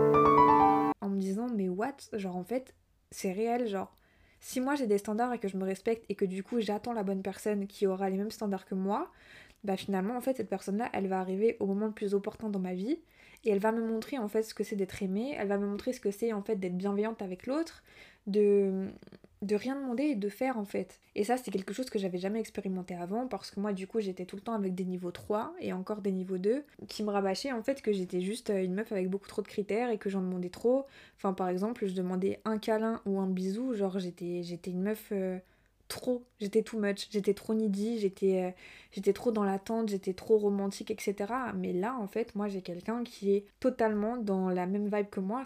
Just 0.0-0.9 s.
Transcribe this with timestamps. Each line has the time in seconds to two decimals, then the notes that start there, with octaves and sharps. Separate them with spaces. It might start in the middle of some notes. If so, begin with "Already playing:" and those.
Already playing: D3 A3 D4 B4
0.14 D6
0.25 C#6
0.37 B5
0.48 A5
0.60 G5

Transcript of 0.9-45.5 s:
en me disant, mais what? Genre, en fait, c'est réel, genre. Si moi j'ai des standards et que je me respecte et que du coup j'attends la bonne personne qui aura les mêmes standards que moi, bah finalement en fait cette personne-là elle va arriver au moment le plus opportun dans ma vie et elle va me montrer en fait ce que c'est d'être aimée, elle va me montrer ce que c'est en fait d'être bienveillante avec l'autre, de de rien demander et de faire en fait. Et ça c'est quelque chose que j'avais jamais expérimenté avant parce que moi du coup j'étais tout le temps avec des niveaux 3 et encore des niveaux 2 qui me rabâchaient en fait que j'étais juste une meuf avec beaucoup trop de critères et que j'en demandais trop. Enfin par exemple je demandais un câlin ou un bisou, genre j'étais j'étais une meuf euh, trop, j'étais too much, j'étais trop needy, j'étais euh, j'étais trop dans l'attente, j'étais trop romantique, etc. Mais là, en fait, moi j'ai quelqu'un qui est totalement dans la même vibe que moi.